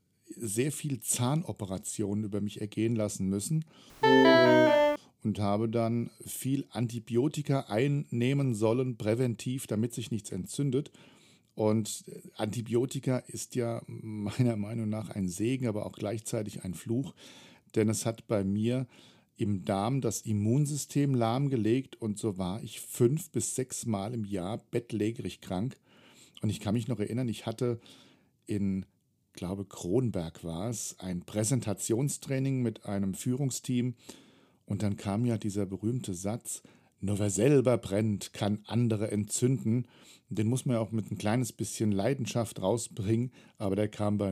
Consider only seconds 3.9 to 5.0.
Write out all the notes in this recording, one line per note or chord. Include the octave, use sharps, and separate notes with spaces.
C3 A4
E4
B2
D#4
D4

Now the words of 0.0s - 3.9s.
sehr viel Zahnoperationen über mich ergehen lassen müssen